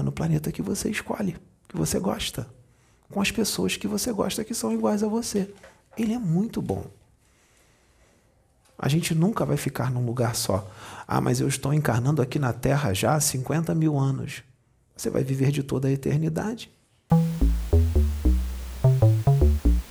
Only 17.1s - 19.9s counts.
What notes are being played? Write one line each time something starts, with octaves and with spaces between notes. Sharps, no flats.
E3
A1
E2
D2
B1
C3
A2
C#3
D2
A#1